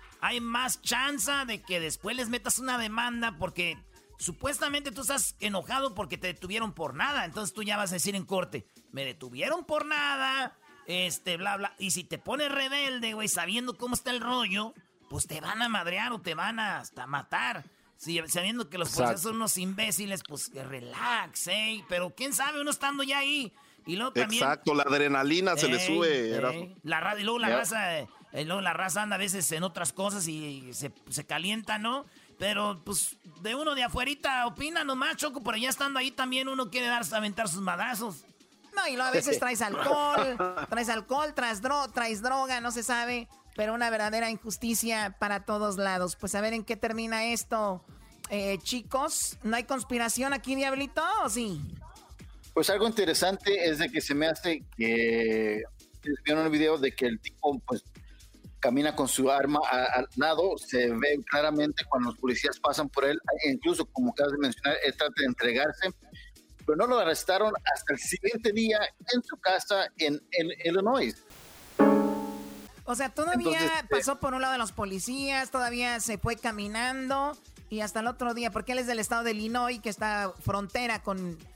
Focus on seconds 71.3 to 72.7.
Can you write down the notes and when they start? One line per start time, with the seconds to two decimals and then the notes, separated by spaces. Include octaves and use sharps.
71.79 G#3 C#4 D4 G#4 A4 C#5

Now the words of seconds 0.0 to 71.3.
hay más chance de que después les metas una demanda porque supuestamente tú estás enojado porque te detuvieron por nada, entonces tú ya vas a decir en corte, me detuvieron por nada, este, bla, bla, y si te pones rebelde, güey, sabiendo cómo está el rollo pues te van a madrear o te van a hasta matar. Si, sabiendo que los policías son unos imbéciles, pues que relax, ¿eh? Pero quién sabe, uno estando ya ahí. Y luego también. Exacto, la adrenalina se le sube. La, y luego la raza, eh, luego la raza anda a veces en otras cosas y se, se calienta, ¿no? Pero, pues, de uno de afuerita opina nomás, Choco, pero ya estando ahí también uno quiere darse aventar sus madrazos. No, y luego a veces traes alcohol, traes alcohol, traes, dro traes droga, no se sabe pero una verdadera injusticia para todos lados. Pues a ver en qué termina esto, eh, chicos. ¿No hay conspiración aquí, Diablito, o sí? Pues algo interesante es de que se me hace que vieron el video de que el tipo pues camina con su arma al nado, se ve claramente cuando los policías pasan por él, incluso como acabas de mencionar, él trata de entregarse, pero no lo arrestaron hasta el siguiente día en su casa en, en Illinois.